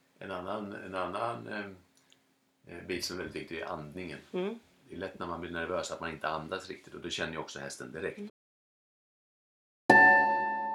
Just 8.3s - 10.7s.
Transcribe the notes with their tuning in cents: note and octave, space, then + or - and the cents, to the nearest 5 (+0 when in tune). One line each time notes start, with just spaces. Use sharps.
A5 +15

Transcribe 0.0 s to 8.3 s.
En annan, en annan eh, bit som är väldigt viktig är andningen. Mm. Det är lätt när man blir nervös att man inte andas riktigt och då känner ju också hästen direkt.